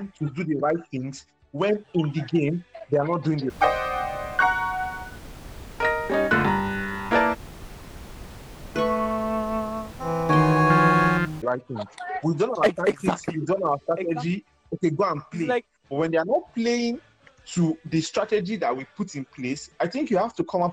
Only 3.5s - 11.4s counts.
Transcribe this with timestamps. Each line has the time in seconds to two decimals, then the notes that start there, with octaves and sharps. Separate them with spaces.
3.61 C5 D5 D#5 F#5 G5 D6
4.39 F#5 A#5 C#6 F#6
5.80 A#4 D#5 A#6
6.10 G3 C#4 D#4
6.31 F#1 D3 A3 F4 F#6
6.45 G2 A#5
7.11 A#3 E4 A#4 B4 D5 A5
8.76 A3 B4 C#6
9.99 E3 C4
10.29 D#3 F#4 C#5 G#5 C6
10.70 F3